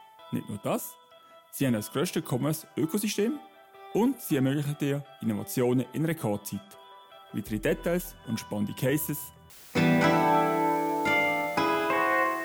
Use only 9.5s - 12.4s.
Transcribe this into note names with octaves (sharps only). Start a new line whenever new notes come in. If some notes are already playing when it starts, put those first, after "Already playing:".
E3 G3 B3 A5
D4 E4 A4 E5 F#5 G5
D5 F5
E4 G#4 B4
F#4 C5